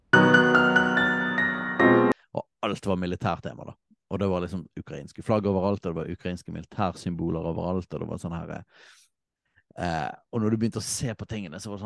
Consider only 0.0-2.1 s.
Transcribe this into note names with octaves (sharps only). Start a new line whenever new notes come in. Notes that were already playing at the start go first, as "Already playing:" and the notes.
D#3 F#3 B3 F#6
F#6
F6
F#6
A6
A#6
B2 G#3 C4 F4 A#6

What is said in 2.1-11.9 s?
og alt var militærtema, da. Og det var liksom ukrainske flagg overalt, og det var ukrainske militærsymboler overalt, og det var sånn her eh, Og når du begynte å se på tingene, så var det